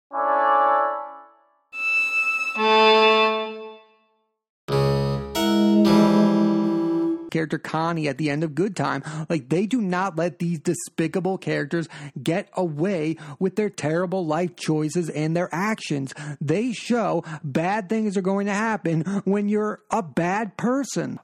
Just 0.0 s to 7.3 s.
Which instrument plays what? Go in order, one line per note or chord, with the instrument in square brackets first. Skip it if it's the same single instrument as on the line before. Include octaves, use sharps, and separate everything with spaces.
[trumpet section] C#4 D4 E4 A4 D5 G#5
[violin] E6
A3
[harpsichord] C#2 C#3
[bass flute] G#3 [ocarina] E4 [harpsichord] A#4 E5 F#5
[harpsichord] E3 F3 G3
[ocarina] E4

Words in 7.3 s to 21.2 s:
character Connie at the end of Good Time. Like they do not let these despicable characters get away with their terrible life choices and their actions. They show bad things are going to happen when you're a bad person.